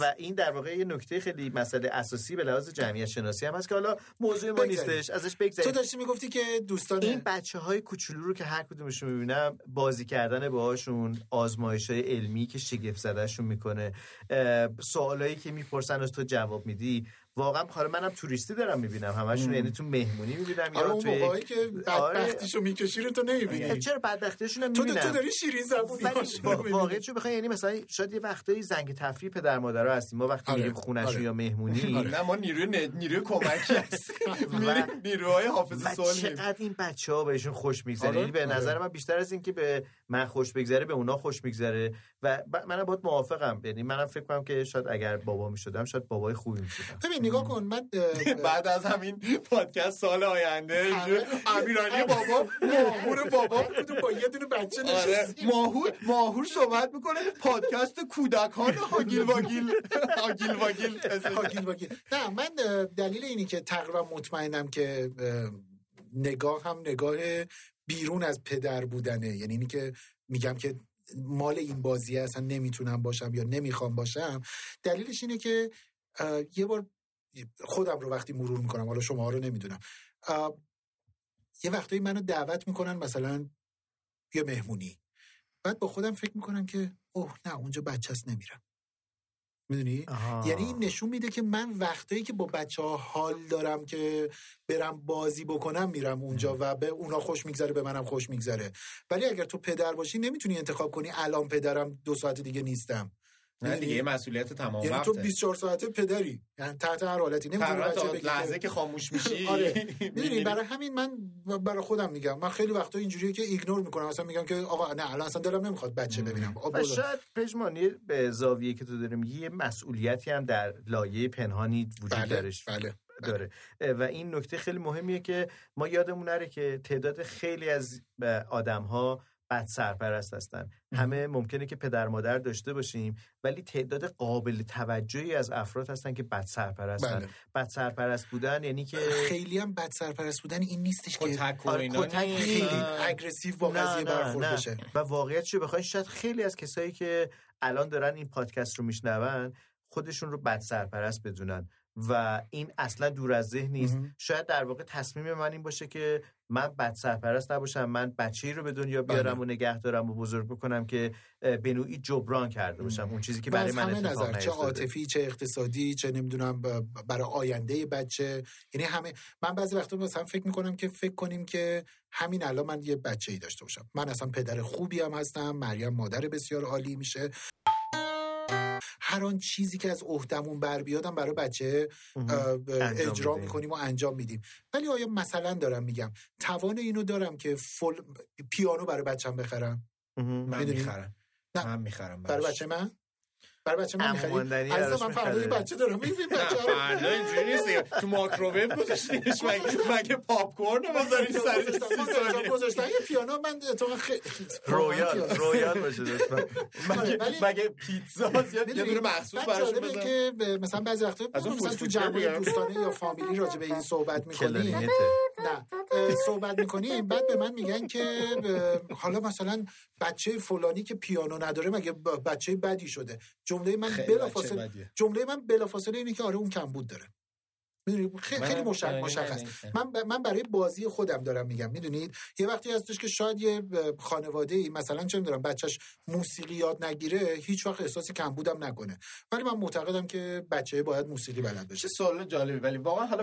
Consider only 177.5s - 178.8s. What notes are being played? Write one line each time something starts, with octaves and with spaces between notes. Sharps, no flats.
A5
D#4
B2 G4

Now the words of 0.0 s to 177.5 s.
و این در واقع یه نکته خیلی مسئله اساسی به لحاظ جمعیت شناسی هم هست که حالا موضوع ما. نیستش ازش تو بگذاریم داشتی می‌گفتی که دوستان این بچه های کوچولو رو که هر کدومشون می‌بینم بازی کردن باهاشون آزمایش های علمی که شگفت زدهشون می‌کنه سوالایی که می‌پرسن از تو جواب میدی واقعا حالا منم توریستی دارم می‌بینم. همشون یعنی تو مهمونی می‌بینم آره یا اون توی موقعی که آره. بدبختیشو می‌کشی رو تو نمی‌بینی. چرا بدبختیشون تو می‌بینم تو داری شیرین زبونی رو. واقعا چون بخوای یعنی مثلا شاید یه وقتایی زنگ تفریح پدر مادرها هستیم. ما وقتی آره، میریم خونهشون آره. یا مهمونی نه ما نیروی ن- نیروی کمکی هست میریم نیروهای حافظ و صلحیم چقدر این بچه ها بهشون خوش میگذره. آره، یعنی به آره. نظر من بیشتر از این که به من خوش بگذره به اونا خوش میگذره. و منم باید موافقم. یعنی منم فکر کنم که شاید اگر بابا می‌شدم شاید بابای خوبی می‌شدم. ببین نگاه کن من بعد از همین پادکست سال آینده. امیرعلی بابا ماهور بابا با یه دونه بچه آره نشستی ماهور ماهور صحبت می‌کنه پادکست کودکان هاگیل واگیل هاگیل واگیل هاگیل واگیل. نه من دلیل اینی که تقریبا مطمئنم که اه، نگاه هم نگاه بیرون از پدر بودنه یعنی اینی که میگم که مال این بازی اصلا نمی‌تونم باشم یا نمی‌خوام باشم دلیلش اینه که یه بار خودم رو وقتی مرور می‌کنم حالا شما رو نمی‌دونم. یه وقتایی منو دعوت می‌کنن مثلا یه مهمونی. بعد با خودم فکر می‌کنم که اوه نه اونجا بچه هست نمیرم. می‌دونی؟ یعنی این نشون میده که من وقتایی که با بچه ها حال دارم که برم بازی بکنم میرم اونجا و به اونا خوش میگذره به منم خوش میگذره. ولی اگر تو پدر باشی نمی‌تونی انتخاب کنی الان پدرم دو ساعت دیگه نیستم. نه دیگه یه مسئولیت تمام یعنی تو وقته 24 ساعته پدری یعنی تحت هر حالتی. نمی‌تونی لحظه که خاموش میشی. آره. می‌دونی می‌بینی. برای همین من برای خودم میگم من خیلی وقتا اینجوریه که ایگنور می‌کنم. مثلا میگم که آقا نه الان اصلا دلم نمی‌خواد بچه ببینم. آقا و. شاید پژمانی به زاویه که تو داری میگی یه مسئولیتی هم در لایه پنهانی وجود بله درش بله داره. و این نکته خیلی مهمیه که ما یادمون نره که تعداد خیلی از آدم ها بد سرپرست هستن همه ممکنه که پدر مادر داشته باشیم ولی تعداد قابل توجهی از افراد هستن که بد سرپرستن بله. بد سرپرست بودن یعنی که خیلی هم بد سرپرست بودن این نیستش که کتک و آره،. خیلی. اگریسیو با قضیه برخورد. بشه و واقعیت چه بخواین شاید خیلی از کسایی که الان دارن این پادکست رو میشنون خودشون رو بد سرپرست بدونن و این اصلا دور از ذهن نیست مهم. شاید در واقع تصمیم من این باشه که من بد سرپرست نباشم من بچه‌ای رو به دنیا بیارم بله. و نگه دارم و بزرگ بکنم که به نوعی جبران کرده باشم. اون چیزی که برای من اتفاق نظر چه. عاطفی چه اقتصادی چه نمی‌دونم برای آینده بچه. یعنی همه من بعضی وقتا مثلا فکر می‌کنم که فکر کنیم که همین الان من یه بچه ای داشته باشم. من اصلا پدر خوبی هم هستم مریم مادر بسیار عالی میشه.